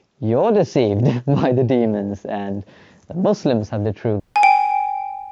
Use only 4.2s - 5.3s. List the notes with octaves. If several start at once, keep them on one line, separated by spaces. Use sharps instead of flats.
G#5
G5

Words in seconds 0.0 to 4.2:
you're deceived by the demons and the Muslims have the true